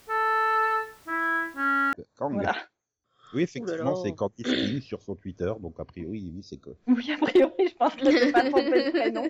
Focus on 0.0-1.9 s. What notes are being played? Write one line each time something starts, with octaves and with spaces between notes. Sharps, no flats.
A4
E4
C#4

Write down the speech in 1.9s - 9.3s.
Kang. Kang. Voilà. Oui, effectivement, Ouh là là. c'est Candice King sur son Twitter, donc a priori, oui, c'est que. Oui, a priori, je pense qu'elle s'est pas trompée de prénom.